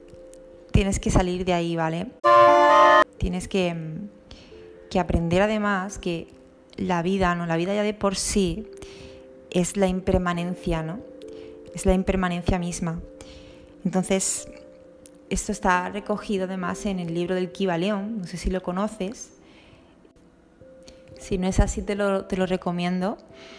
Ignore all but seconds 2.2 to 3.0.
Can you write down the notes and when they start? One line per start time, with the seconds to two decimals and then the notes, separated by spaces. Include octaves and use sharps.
2.25 F4 D5
2.47 D4
2.69 F4 D#5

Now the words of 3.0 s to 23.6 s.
Tienes que, aprender además que la vida, ¿no? La vida ya de por sí es la impermanencia, ¿no? Es la impermanencia misma. Entonces, esto está recogido además en el libro del Kibaleón, no sé si lo conoces, Si no es así, te lo, te lo recomiendo,